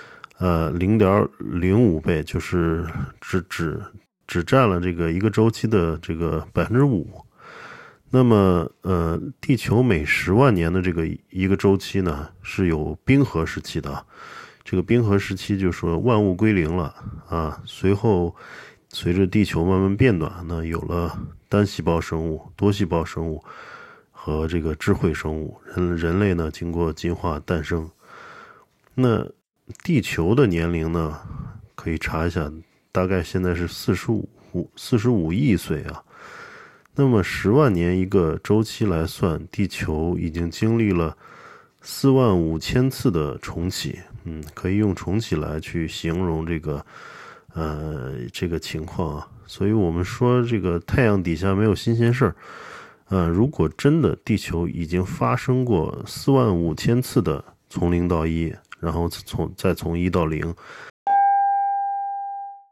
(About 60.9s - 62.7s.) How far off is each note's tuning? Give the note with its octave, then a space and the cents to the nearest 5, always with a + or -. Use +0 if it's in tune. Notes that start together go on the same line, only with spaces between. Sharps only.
G5 +30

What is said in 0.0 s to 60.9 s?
呃，零点零五倍，就是只只只占了这个一个周期的这个百分之五。那么，呃，地球每十万年的这个一个周期呢，是有冰河时期的。这个冰河时期就说万物归零了啊。随后，随着地球慢慢变暖，呢，有了单细胞生物、多细胞生物。和这个智慧生物人人类呢，经过进化诞生。那地球的年龄呢，可以查一下，大概现在是四十五四十五亿岁啊。那么十万年一个周期来算，地球已经经历了四万五千次的重启。嗯，可以用重启来去形容这个呃这个情况啊。所以我们说，这个太阳底下没有新鲜事儿。呃，如果真的地球已经发生过四万五千次的从零到一，然后从再从一到零，